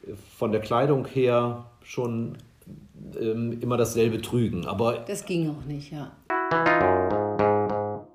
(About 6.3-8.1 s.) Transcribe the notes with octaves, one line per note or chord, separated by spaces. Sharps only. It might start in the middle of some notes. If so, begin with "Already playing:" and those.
Already playing: E4 F#4
E3
D#4 F4
F#2
G#2
G#2
G#2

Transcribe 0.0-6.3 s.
von der Kleidung her schon ähm, immer dasselbe trügen. Aber das ging auch nicht, ja.